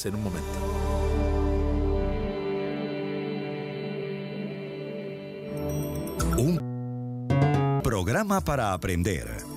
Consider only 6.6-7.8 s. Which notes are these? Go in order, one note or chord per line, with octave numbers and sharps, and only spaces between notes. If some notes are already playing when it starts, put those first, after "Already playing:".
Already playing: B2
C#3
D3
C#3